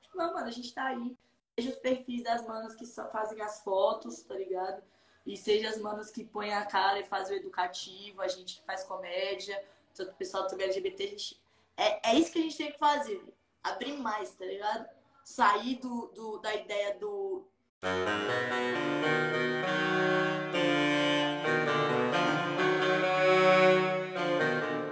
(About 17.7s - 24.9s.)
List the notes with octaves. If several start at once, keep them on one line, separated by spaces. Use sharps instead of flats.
F#2
G#2
B2
B2
D3 F3
B2 D#3
B2 D#3
D#3 F#3
D3 F3
B2 D#3
B2
A#2 D3
B2
D3 F3
D#3
D3 F3
D#3 F#3
D#3 F#3
D#3 F#3
D3 F3
B2 D#3
A#2 D3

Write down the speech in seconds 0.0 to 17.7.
Não, mano, a gente tá aí. Seja os perfis das manas que só fazem as fotos, tá ligado? E seja as manas que põem a cara e fazem o educativo, a gente que faz comédia, todo o pessoal também LGBT, gente... É, é isso que a gente tem que fazer abrir mais, tá ligado? Sair do, do, da ideia do,